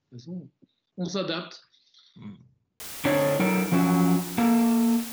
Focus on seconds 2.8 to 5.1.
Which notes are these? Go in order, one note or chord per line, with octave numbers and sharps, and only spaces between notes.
D3 A3 C4 D4 D#4 C#5
F#3 D#4 A4 A#4
F3 F#3 C#4 F#4
A#3 A4